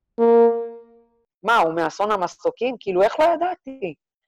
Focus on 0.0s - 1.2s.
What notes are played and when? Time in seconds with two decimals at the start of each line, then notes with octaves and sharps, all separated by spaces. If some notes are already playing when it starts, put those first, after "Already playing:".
0.19 A#3